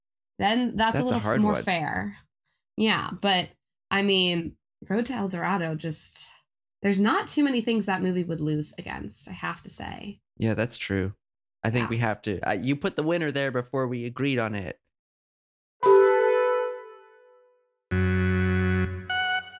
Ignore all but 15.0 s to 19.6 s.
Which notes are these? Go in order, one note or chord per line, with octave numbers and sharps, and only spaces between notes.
G4 A4 B4 B5
F#2
F#5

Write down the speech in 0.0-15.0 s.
Then that's, That's a a little hard more one. fair. Yeah, but I mean, Road to El Dorado just there's not too many things that movie would lose against, I have to say. Yeah, that's true. I think Yeah. we have to. Uh, you put the winner there before we agreed on it,